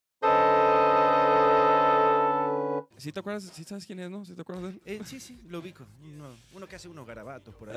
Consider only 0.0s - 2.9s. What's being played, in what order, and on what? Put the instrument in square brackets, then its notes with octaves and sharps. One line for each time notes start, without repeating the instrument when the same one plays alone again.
[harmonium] D3 C#4 B4 [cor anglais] A4 [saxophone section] C5 D#5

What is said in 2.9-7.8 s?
¿Sí te acuerdas? ¿Sí sabes quién es, no? ¿Sí te acuerdas de él? Eh, sí, sí, lo ubico. Uno, uno que hace unos garabatos por ahí.